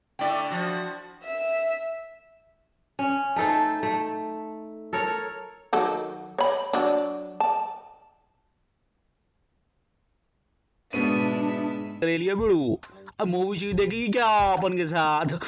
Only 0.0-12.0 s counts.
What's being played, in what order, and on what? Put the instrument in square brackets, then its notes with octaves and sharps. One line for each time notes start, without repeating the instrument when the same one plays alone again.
[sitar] D3 A3 D5 [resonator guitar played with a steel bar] E4 G5
[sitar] F3 F#4
[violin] E5
[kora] C#4
A3 D#4 A4 C5
A3
A4 A#4 C#5
[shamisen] D#3 F#3 A4
C#5 B5
F#3 D4
A5
[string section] G#2 G#3 E5 [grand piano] B2 B3 D#7 [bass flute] D4